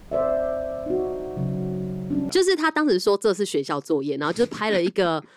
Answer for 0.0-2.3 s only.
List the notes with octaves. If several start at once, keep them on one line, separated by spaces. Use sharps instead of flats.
C5 D5 E5
D#4 F#4
C#3 F#3
G3 C#4 D4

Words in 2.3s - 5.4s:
就是他当时说这是学校作业，然后就拍了一个